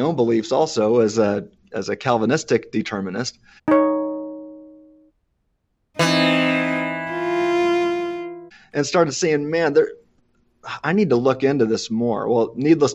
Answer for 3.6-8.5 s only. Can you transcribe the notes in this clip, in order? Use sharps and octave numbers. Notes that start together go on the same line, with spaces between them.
D#4 C#5
E3 C4 D#4
F4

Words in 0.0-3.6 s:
own beliefs also as a as a Calvinistic determinist,